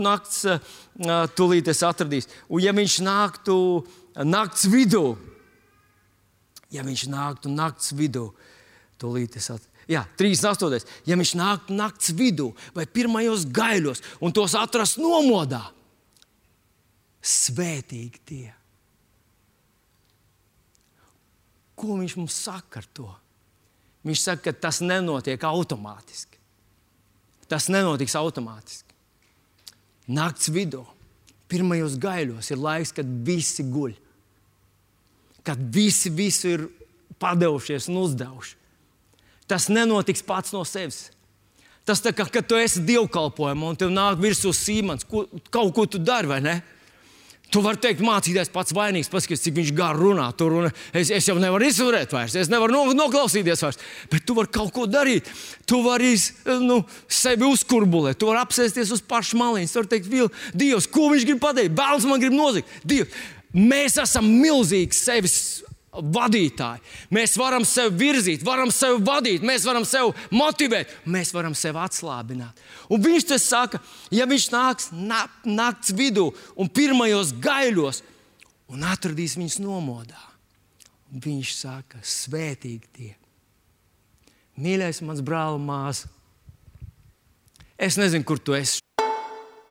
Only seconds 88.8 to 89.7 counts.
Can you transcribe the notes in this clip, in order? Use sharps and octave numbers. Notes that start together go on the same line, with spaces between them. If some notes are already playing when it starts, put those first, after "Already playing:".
A4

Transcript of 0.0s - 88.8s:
naktas, tūlīt es atradīšu, un ja viņš nāktu naktas vidū. Ja viņš nāktu naktas vidū, tūlīt es atceros. Jā, 38. Ja viņš nāktu naktas vidū vai pirmajos gaiļos un tos atrastu nomodā, svētīgi tie. Ko viņš mums saka ar to? Viņš saka, ka tas nenotiek automātiski. Tas nenotiks automātiski. Nakts vidū, pirmajos gaiļos ir laiks, kad visi guļ kad visi visu ir padevušies un uzdevuši. Tas nenotiks pats no sevis. Tas tā kā kad tu esi dievkalpojumā un tev nāk virsū sīmens, ko, kaut ko tu dari, vai ne? Tu vari teikt, mācīties pats vainīgs, paskatās, cik viņš gar runā. Runa. Es, es jau nevaru izturēt vairs, es nevaru no, noklausīties vairs. Bet tu vari kaut ko darīt. Tu vari nu, sevi uzkurbulēt, tu vari apsēsties uz pašu maliņas. Tu vari teikt, Dievs, ko viņš grib pateikt? Bēls man grib nozagt. Dievs, Mēs esam milzīgi sevis vadītāji. Mēs varam sevi virzīt, varam sevi vadīt, mēs varam sevi motivēt, mēs varam sevi atslābināt. Un viņš te saka, ja viņš nāks naktas vidū un pirmajos gaiļos un atradīs viņus nomodā, viņš saka, svētīgi tie. Mīļais, mans brāl, māsa, es nezinu, kur tu esi